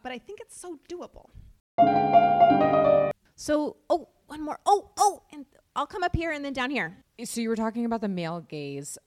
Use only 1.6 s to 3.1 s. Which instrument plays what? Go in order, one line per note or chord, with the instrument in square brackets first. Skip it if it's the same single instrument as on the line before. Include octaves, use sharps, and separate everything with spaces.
[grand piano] G#3 F5
D3 G5
G5
F5
G5
F5
D3 G3 G5
D#5
D#5
D5